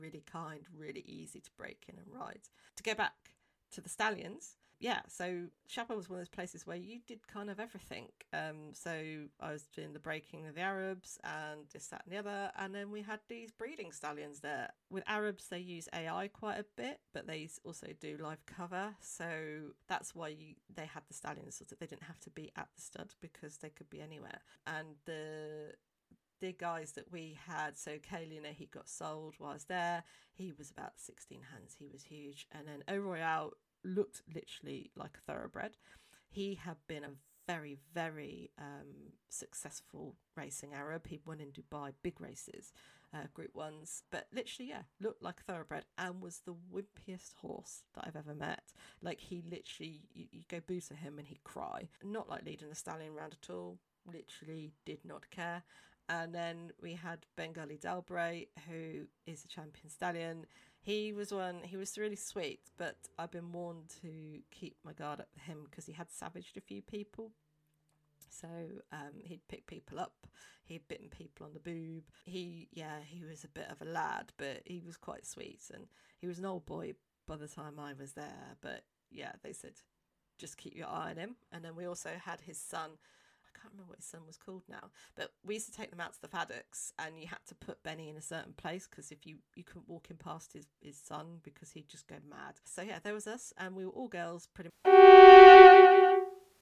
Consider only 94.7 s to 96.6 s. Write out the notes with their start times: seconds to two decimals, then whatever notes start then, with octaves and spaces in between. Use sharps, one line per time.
94.90 F#4 G4